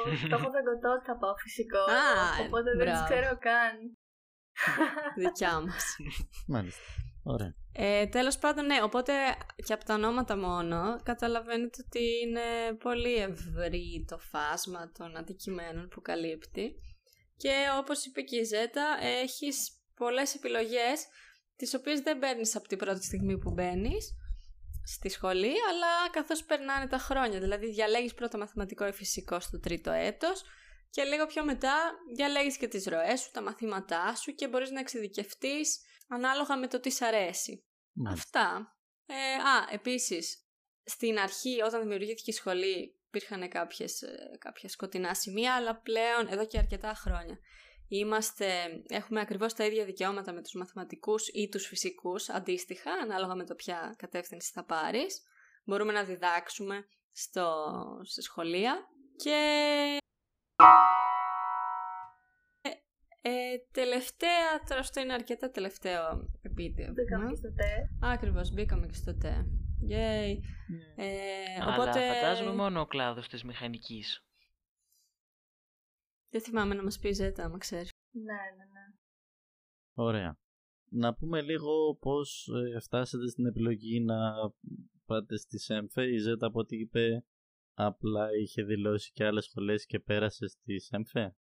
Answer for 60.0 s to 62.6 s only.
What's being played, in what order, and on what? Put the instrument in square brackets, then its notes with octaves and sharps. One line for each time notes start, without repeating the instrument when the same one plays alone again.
[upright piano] F#5 A#5 B5 C#6 D#6 E6